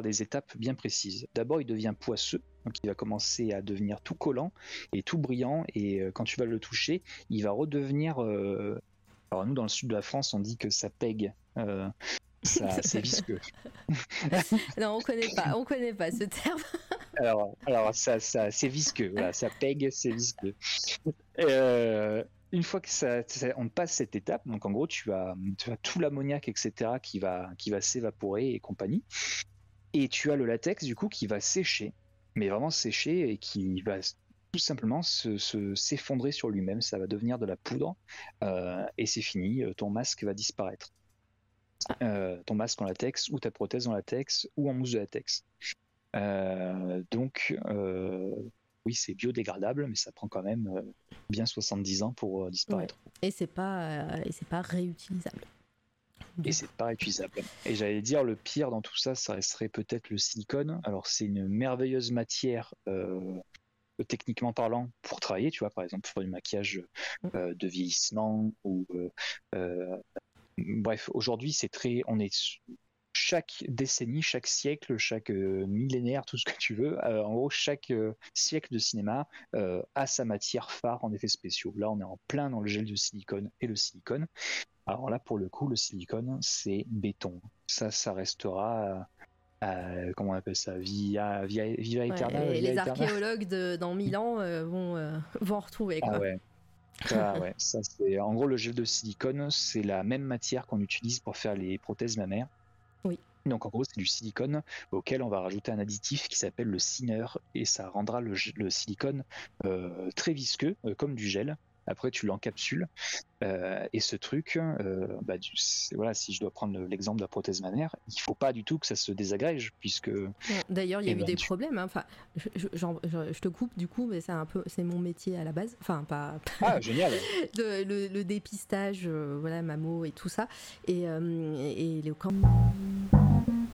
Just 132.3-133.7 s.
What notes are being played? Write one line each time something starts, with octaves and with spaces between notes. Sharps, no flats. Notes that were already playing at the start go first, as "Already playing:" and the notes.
Already playing: G3
A#1 A#2
G1 G2 D3 G#3
A#3
A#3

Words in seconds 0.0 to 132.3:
des étapes bien précises. D'abord, il devient poisseux, donc il va commencer à devenir tout collant et tout brillant. Et euh, quand tu vas le toucher, il va redevenir. Alors, nous, dans le sud de la France, on dit que ça pègue. ça- c'est visqueux. Non, on connaît pas, on connaît pas ce terme. Alors, alors ça, ça, c'est visqueux, voilà, ça pègue, c'est visqueux. Euh, une fois que ça, ça- on passe cette étape, donc en gros, tu as, tout l'ammoniac, etc., qui va, qui va s'évaporer et compagnie. Et tu as le latex, du coup, qui va sécher, mais vraiment sécher et qui va tout simplement se- se- s'effondrer sur lui-même. Ça va devenir de la poudre euh, et c'est fini. euh, Ton masque va disparaître. Euh, ton masque en latex ou ta prothèse en latex ou en mousse de latex. Donc, oui, c'est biodégradable, mais ça prend quand même bien 70 ans pour disparaître. Et c'est pas, et c'est pas réutilisable. Et c'est pas réutilisable. Et j'allais dire, le pire dans tout ça, ça serait peut-être le silicone. Alors, c'est une merveilleuse matière, euh, techniquement parlant, pour travailler, tu vois, par exemple, pour du maquillage euh, de vieillissement ou. Euh, bref, aujourd'hui, c'est très. On est chaque décennie, chaque siècle, chaque millénaire, tout ce que tu veux, en gros, chaque siècle de cinéma a sa matière phare en effets spéciaux. Là, on est en plein dans le gel de silicone et le silicone. Alors là, pour le coup, le silicone, c'est béton. Ça, ça restera. Euh, comment on appelle ça Via, via, via Et les archéologues dans Milan euh, vont, euh, vont en retrouver. Quoi. Ah ouais. Ah ouais, ça en gros le gel de silicone, c'est la même matière qu'on utilise pour faire les prothèses mammaires. Donc en gros c'est du silicone auquel on va rajouter un additif qui s'appelle le sinner et ça rendra le, le silicone très visqueux comme du gel. Après tu l'encapsules euh, et ce truc, euh, bah, voilà, si je dois prendre l'exemple de la prothèse mammaire, il faut pas du tout que ça se désagrège, puisque. D'ailleurs, il y a eh eu ben, des problèmes. Hein. Enfin, je, te coupe du coup, mais c'est un peu, c'est mon métier à la base. Enfin, pas. Ah, génial. le, dépistage, euh, voilà, mammo et tout ça, et, et, le,